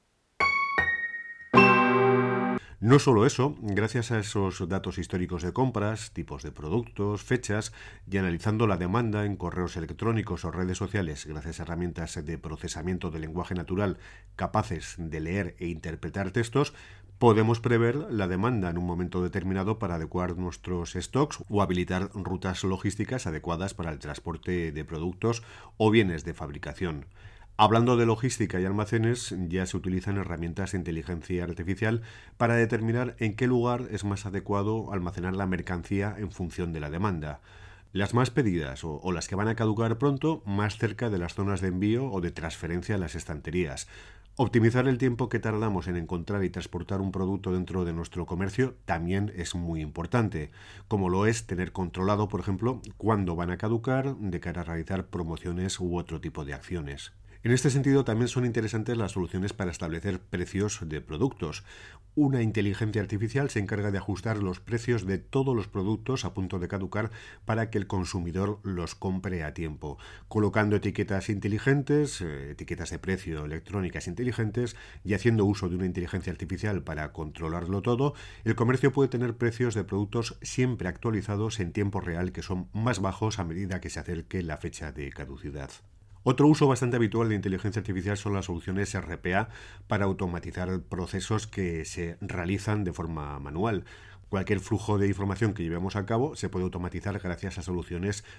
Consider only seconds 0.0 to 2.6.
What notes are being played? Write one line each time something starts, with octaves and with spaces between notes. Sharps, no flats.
C#6 C#7
A#6
B2 G3 G4 G5 C6 E7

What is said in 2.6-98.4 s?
No solo eso, gracias a esos datos históricos de compras, tipos de productos, fechas y analizando la demanda en correos electrónicos o redes sociales gracias a herramientas de procesamiento de lenguaje natural capaces de leer e interpretar textos, podemos prever la demanda en un momento determinado para adecuar nuestros stocks o habilitar rutas logísticas adecuadas para el transporte de productos o bienes de fabricación. Hablando de logística y almacenes, ya se utilizan herramientas de inteligencia artificial para determinar en qué lugar es más adecuado almacenar la mercancía en función de la demanda. Las más pedidas o, las que van a caducar pronto más cerca de las zonas de envío o de transferencia a las estanterías. Optimizar el tiempo que tardamos en encontrar y transportar un producto dentro de nuestro comercio también es muy importante, como lo es tener controlado, por ejemplo, cuándo van a caducar de cara a realizar promociones u otro tipo de acciones. En este sentido, también son interesantes las soluciones para establecer precios de productos. Una inteligencia artificial se encarga de ajustar los precios de todos los productos a punto de caducar para que el consumidor los compre a tiempo, colocando etiquetas inteligentes, eh, etiquetas de precio electrónicas inteligentes y haciendo uso de una inteligencia artificial para controlarlo todo, el comercio puede tener precios de productos siempre actualizados en tiempo real que son más bajos a medida que se acerque la fecha de caducidad. Otro uso bastante habitual de inteligencia artificial son las soluciones RPA para automatizar procesos que se realizan de forma manual. Cualquier flujo de información que llevemos a cabo se puede automatizar gracias a soluciones